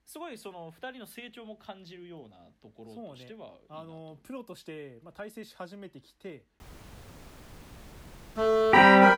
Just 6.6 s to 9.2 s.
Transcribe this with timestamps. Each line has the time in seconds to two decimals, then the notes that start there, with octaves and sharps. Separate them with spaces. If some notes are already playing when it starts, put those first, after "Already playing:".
8.37 A3
8.73 G3 C4 G4 G5 A#5 B5
9.01 A#4 G5 B5